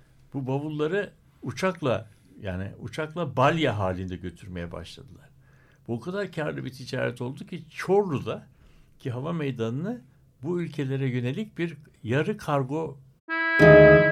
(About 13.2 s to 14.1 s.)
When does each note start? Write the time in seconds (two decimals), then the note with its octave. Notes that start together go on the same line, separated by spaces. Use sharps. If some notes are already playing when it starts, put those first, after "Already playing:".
13.30 E4
13.59 D2 D#3 G#3 D#4 D#5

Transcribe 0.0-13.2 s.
bu bavulları uçakla yani uçakla balya halinde götürmeye başladılar. Bu o kadar karlı bir ticaret oldu ki Çorlu'da ki hava meydanını bu ülkelere yönelik bir yarı kargo